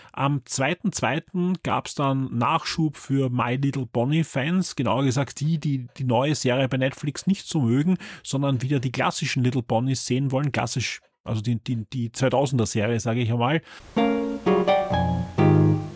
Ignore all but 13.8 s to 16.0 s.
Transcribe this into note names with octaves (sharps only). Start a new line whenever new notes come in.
A3 C#4 A#4 F5
F#3 G3 F4 F#4 G#4
D5 F#5 G5
B1 F2 G#5
G#2 D#3 G#3 F4 G4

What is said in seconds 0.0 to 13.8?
Am 2.2. gab es dann Nachschub für My Little Bonnie-Fans, genauer gesagt die, die die neue Serie bei Netflix nicht so mögen, sondern wieder die klassischen Little Bonnies sehen wollen, klassisch also die, die, die 2000er Serie, sage ich einmal.